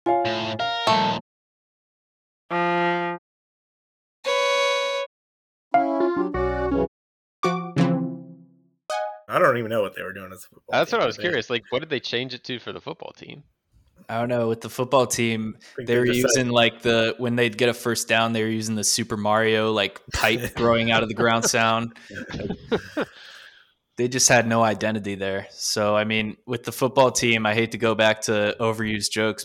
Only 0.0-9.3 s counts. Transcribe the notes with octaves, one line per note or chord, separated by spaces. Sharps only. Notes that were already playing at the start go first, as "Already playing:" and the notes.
F4 C#5 F5 G#5
A2
A#4 F5
D#2 A#2 F3 G3 A3
F3
B4 C#5
C#4 E4 F5
F4
F#3 D4 G4
B1 C#4 F#4 D5
F#2 C#3 E3 C#4
F3 F#4 C#6 D6
C#3 E3 F3 C4
D#5 F#5 G#5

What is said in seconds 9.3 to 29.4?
I don't even know what they were doing as a football That's team, what I was but they- curious. Like, what did they change it to for the football team? I don't know. With the football team, they they were decided- using like the when they'd get a first down, they were using the Super Mario like pipe growing out of the ground sound. They just had no identity there. So I mean, with the football team, I hate to go back to overused jokes,